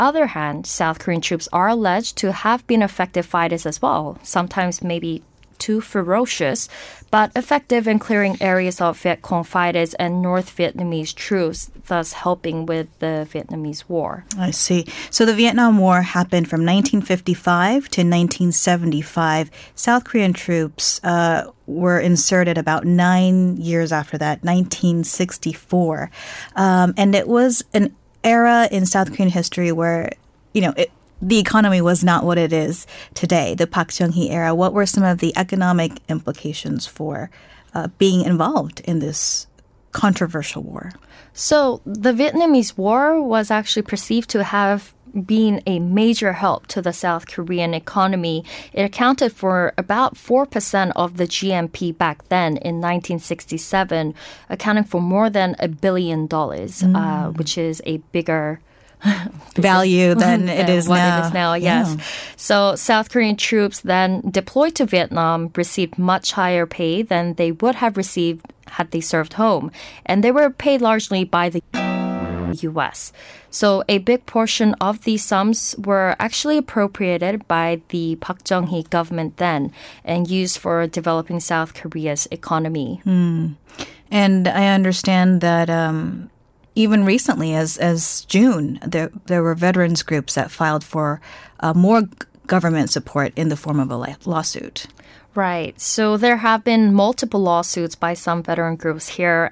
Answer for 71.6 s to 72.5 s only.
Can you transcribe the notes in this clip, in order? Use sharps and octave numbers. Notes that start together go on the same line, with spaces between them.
F#3 B3 D4 E4 G4 D#5
F2